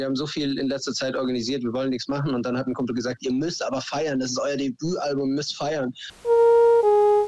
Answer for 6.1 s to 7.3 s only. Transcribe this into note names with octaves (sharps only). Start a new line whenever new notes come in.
A#4
G#4